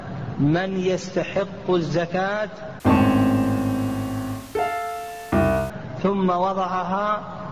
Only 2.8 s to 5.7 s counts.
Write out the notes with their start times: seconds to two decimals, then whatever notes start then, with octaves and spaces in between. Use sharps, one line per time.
2.85 G#1 A2 C4 C#4 A5 C#6
4.55 A4 F5
5.32 C2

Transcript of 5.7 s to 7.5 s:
ثم وضعها